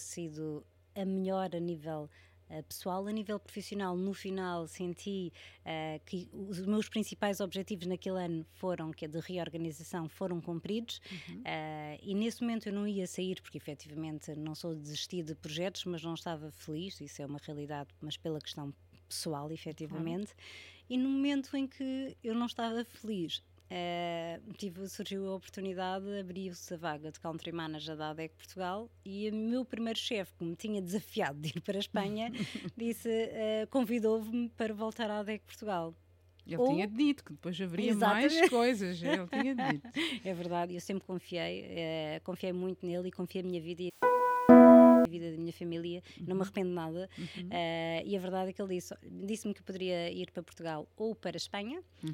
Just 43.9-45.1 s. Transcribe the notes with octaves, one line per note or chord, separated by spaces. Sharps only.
B4
B3 E4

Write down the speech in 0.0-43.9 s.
sido a melhor a nível pessoal, a nível profissional. No final senti uh, que os meus principais objetivos naquele ano foram, que é de reorganização, foram cumpridos uhum. uh, e nesse momento eu não ia sair porque efetivamente não sou desistir de projetos, mas não estava feliz, isso é uma realidade, mas pela questão pessoal, efetivamente. Uhum. E no momento em que eu não estava feliz, Uh, tive, surgiu a oportunidade, abriu-se a vaga de Country Manager da ADEC Portugal e o meu primeiro chefe, que me tinha desafiado de ir para a Espanha, disse, uh, convidou-me para voltar à ADEC Portugal. Ele Ou... tinha dito que depois haveria Exatamente. mais coisas, ele tinha dito. é verdade, eu sempre confiei, uh, confiei muito nele e confiei a minha vida e